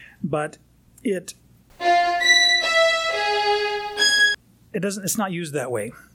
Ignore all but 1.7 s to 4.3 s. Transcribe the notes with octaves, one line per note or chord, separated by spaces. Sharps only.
F4
B6
E5
G#4
G#6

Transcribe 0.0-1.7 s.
but it,